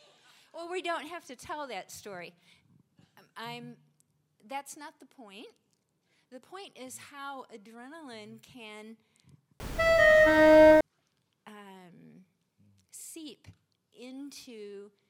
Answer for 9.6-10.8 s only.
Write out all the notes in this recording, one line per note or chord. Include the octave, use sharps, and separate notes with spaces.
E5
D#5
D#4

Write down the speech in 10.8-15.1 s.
um, seep into